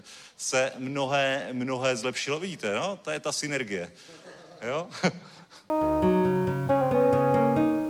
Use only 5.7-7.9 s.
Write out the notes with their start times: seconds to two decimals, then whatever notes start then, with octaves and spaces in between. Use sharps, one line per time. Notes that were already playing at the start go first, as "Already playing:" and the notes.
Already playing: D#4
5.81 D2
6.02 F#3
6.25 C#3
6.47 C#3
6.69 C#3 C#4
6.82 C4
6.91 B3 C#4
7.13 C#3
7.34 A#3
7.56 D#4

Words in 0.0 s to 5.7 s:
se mnohé, mnohé zlepšilo. Vidíte, no? To je ta synergie. Jo?